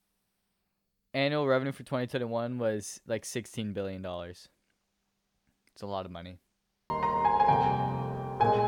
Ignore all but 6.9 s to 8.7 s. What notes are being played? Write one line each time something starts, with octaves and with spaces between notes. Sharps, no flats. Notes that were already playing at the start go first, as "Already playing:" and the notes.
Already playing: D#2 D#3 G3 A#3 A#5 C6
A#5
G#5
G#5
F2 C3 G3 A#3 G5
A#2 G#3 G#5